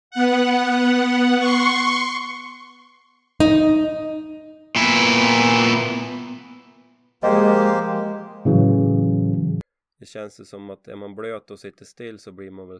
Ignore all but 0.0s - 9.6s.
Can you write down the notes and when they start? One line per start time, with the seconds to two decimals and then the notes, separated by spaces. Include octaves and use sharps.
0.11 B3 F#5
1.38 C6 C#6
3.40 D#4
4.76 A#2 B3 E4
7.23 F3 G#3 A#3 G4 A#4 C5 D#5
8.45 A2 C#3 E3 F#3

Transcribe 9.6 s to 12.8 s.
Det känns ju som att är man blöt och sitter still så blir man väl